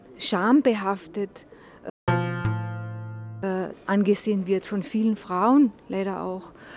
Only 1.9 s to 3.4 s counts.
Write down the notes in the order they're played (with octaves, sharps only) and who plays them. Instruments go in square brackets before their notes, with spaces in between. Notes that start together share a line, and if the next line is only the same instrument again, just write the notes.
[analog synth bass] B2 [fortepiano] F3
[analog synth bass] A2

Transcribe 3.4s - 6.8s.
angesehen wird von vielen Frauen, leider auch.